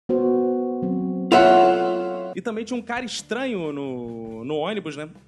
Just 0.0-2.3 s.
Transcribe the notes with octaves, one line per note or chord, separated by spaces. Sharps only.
B3 F#4 C5
F#3 C4
F4 A4 C#5 E5 F#5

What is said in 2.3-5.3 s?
e também tinha um cara estranho no, no ônibus, né?